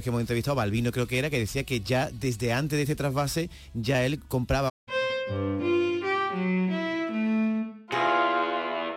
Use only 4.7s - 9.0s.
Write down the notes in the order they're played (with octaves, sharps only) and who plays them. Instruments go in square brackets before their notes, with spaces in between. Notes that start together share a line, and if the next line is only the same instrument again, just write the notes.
[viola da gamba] C5
G2
F4
G4
F#3
E4
A3
[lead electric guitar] E2 [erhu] F4 [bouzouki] G#4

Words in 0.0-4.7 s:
que hemos entrevistado, Balvino creo que era, que decía que ya desde antes de este trasvase ya él compraba